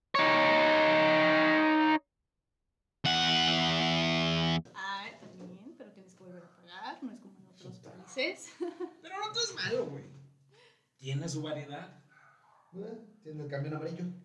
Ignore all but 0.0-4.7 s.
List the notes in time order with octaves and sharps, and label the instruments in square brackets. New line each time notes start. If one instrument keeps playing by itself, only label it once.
[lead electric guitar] D#4 C#5
[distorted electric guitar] E2 F#5